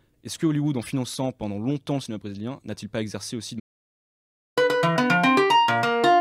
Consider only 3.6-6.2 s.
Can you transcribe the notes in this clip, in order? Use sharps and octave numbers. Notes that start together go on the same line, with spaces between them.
B4
B4
E3
B3
F3
C4
G4
A#5
A#2
A#3
F4